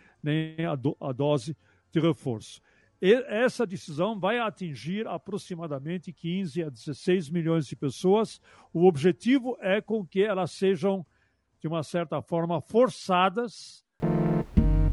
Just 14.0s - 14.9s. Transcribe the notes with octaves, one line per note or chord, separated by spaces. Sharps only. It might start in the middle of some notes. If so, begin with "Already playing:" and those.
D#3 F3 A3
F#1 D#3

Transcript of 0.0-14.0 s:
nem a, do, a dose de reforço. E essa decisão vai atingir aproximadamente 15 a 16 milhões de pessoas. O objetivo é com que elas sejam, de uma certa forma, forçadas